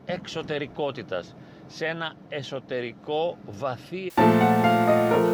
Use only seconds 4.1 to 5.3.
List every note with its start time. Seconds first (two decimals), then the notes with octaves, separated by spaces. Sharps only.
4.17 A#2 F3 A3 A5
4.41 F#5
4.64 F5
4.88 D#5
5.11 F3 A3 A#4